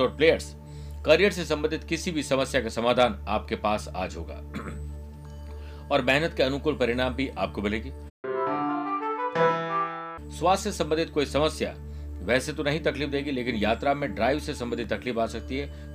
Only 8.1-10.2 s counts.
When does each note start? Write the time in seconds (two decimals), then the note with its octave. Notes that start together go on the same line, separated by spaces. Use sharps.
8.24 C3
8.35 E4
8.47 D3
8.68 F4
8.85 G4
9.02 A4
9.18 B4
9.35 E3 B4
9.69 G4